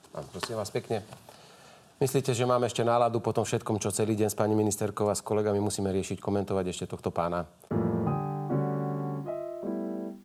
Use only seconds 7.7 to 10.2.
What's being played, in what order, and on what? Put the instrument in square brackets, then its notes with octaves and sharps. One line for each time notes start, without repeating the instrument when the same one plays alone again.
[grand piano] F2 A2 E3 G3 A3 A#3
D3 G3 G5 G#5 D#6
D3 G3 A3 C#4 D4 F#4
F4 D#5 E5
G3 A3 B3 E4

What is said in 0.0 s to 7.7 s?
A prosím vás pekne. Myslíte, že máme ešte náladu po tom všetkom, čo celý deň s pani ministerkou a s kolegami musíme riešiť, komentovať ešte tohto pána?